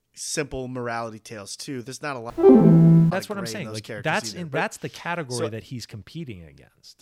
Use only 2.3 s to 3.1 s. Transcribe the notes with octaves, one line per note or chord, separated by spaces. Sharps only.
E4
G4
C4
A3
E3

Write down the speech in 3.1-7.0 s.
That's of what I'm saying. those Like characters that's either. in, But- that's the category so- that he's competing against.